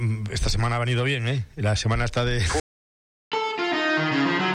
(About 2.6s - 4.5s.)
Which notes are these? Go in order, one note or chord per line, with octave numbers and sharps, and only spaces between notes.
A4
F4
D#4
D#3
C#3
F3
F#3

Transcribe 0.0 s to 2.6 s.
esta semana ha venido bien, ¿eh? La semana está de,